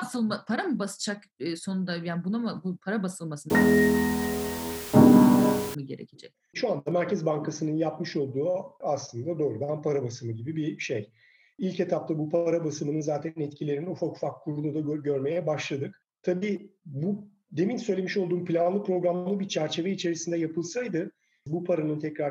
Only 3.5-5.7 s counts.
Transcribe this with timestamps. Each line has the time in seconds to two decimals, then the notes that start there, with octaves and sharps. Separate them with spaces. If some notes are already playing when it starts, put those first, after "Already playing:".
3.51 E2 G#3 A#6
4.94 C#2 G2 B2 D#3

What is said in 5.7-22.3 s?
mı gerekecek? Şu anda Merkez Bankası'nın yapmış olduğu aslında doğrudan para basımı gibi bir şey. İlk etapta bu para basımının zaten etkilerini ufak ufak kurulu da görmeye başladık. Tabii bu demin söylemiş olduğum planlı programlı bir çerçeve içerisinde yapılsaydı bu paranın tekrar